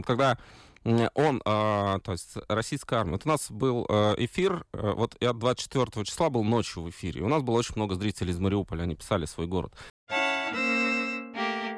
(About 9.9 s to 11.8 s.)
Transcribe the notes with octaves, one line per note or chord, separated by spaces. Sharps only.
C#4 E4 C#5 F5 F#5 A5
A#3 C#4 C5 E6 A#6
A3 A#3 G4